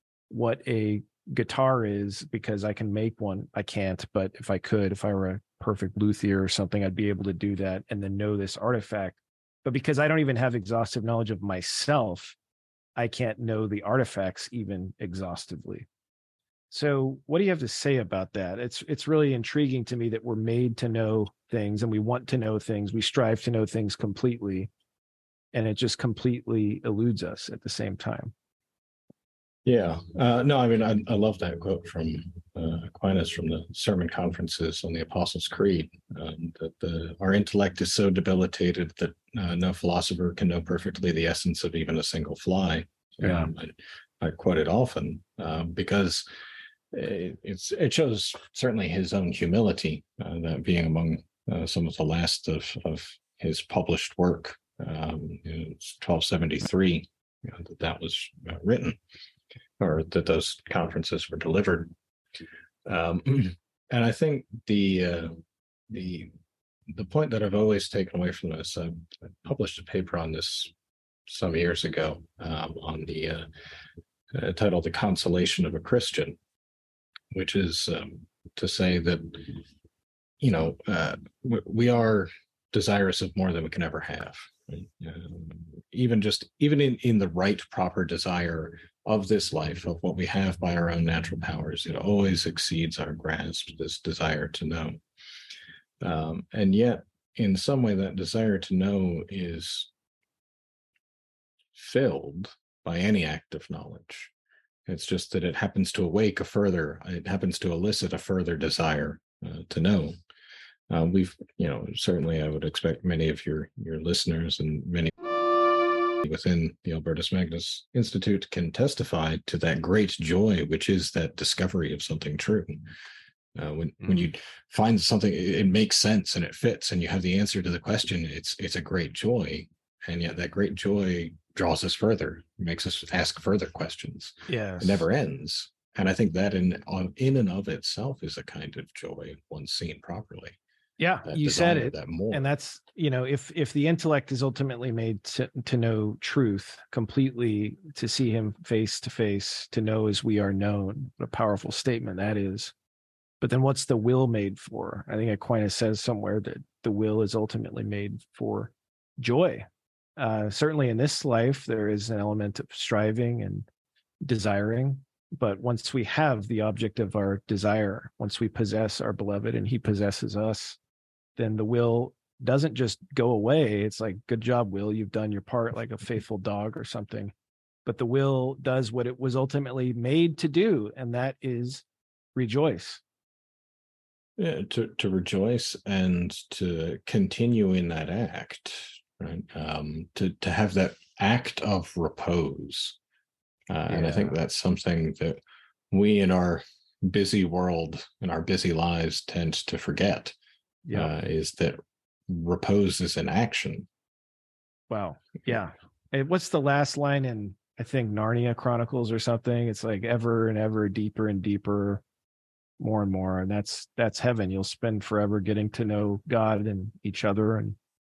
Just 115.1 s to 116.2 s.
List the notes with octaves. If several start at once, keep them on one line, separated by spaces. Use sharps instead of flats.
F4 D5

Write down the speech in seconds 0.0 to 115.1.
what a guitar is because i can make one. I can't but if i could if i were a perfect luthier or something i'd be able to do that and then know this artifact. But because i don't even have exhaustive knowledge of myself i can't know the artifacts even exhaustively so what do you have to say about that it's it's really intriguing to me that we're made to know things and we want to know things we strive to know things completely and it just completely eludes us at the same time. Yeah, uh, no, I mean, I, I love that quote from uh, Aquinas from the sermon conferences on the Apostles' Creed um, that the, our intellect is so debilitated that uh, no philosopher can know perfectly the essence of even a single fly. Yeah, um, I, I, quote it often um, because it's it shows certainly his own humility uh, that being among uh, some of the last of of his published work um, it's 1273 you know, that that was uh, written or that those conferences were delivered. Um, and I think the uh, the the point that I've always taken away from this, I, I published a paper on this some years ago um, on the uh, uh, titled "The Consolation of a Christian," which is um, to say that you know uh, we are desirous of more than we can ever have. Even just even in in the right proper desire of this life of what we have by our own natural powers it always exceeds our grasp this desire to know. Um, and yet in some way that desire to know is filled by any act of knowledge it's just that it happens to awake a further it happens to elicit a further desire uh, to know uh, we've, you know, certainly I would expect many of your your listeners and many